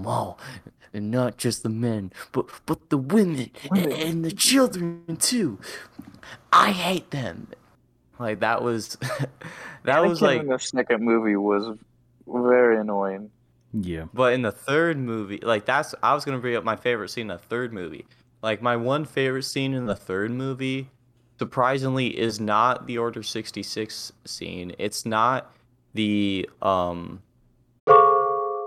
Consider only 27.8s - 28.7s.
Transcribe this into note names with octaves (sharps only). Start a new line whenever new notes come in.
G#4 A4 C5 F5 C#6 D6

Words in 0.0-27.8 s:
all, and not just the men, but but the women and, and the children too. I hate them. Like that was, that was like in the second movie was very annoying. Yeah. But in the third movie, like that's I was gonna bring up my favorite scene in the third movie. Like my one favorite scene in the third movie, surprisingly, is not the Order sixty six scene. It's not the um